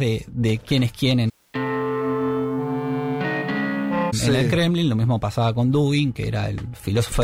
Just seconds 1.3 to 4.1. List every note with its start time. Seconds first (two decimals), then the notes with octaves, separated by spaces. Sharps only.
1.55 C3 A4
2.58 D3
3.21 F#3 D#4
3.48 G#3 C#4
3.91 F3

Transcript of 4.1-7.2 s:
el Kremlin. Lo mismo pasaba con Dugin, que era el filósofo